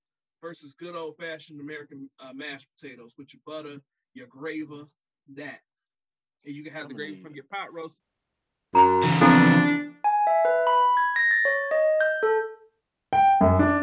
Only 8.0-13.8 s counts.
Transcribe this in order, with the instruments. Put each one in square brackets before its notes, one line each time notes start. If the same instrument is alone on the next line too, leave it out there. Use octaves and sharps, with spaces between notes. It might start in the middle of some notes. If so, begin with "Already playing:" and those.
[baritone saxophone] F#2 [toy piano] A#5
[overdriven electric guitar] C#3 E3
[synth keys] F3 B3 C4 [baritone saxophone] D4 [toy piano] E4 A4 G#5
[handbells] G#5
E5
B4
B5
G#6
A#6
A6
C#5
D#5
G6
A4
[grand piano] G5
F#2
D4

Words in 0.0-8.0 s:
versus good old fashioned American uh, mashed potatoes with your butter, your gravy, that. And you can have I'm the gravy need- from your pot roast.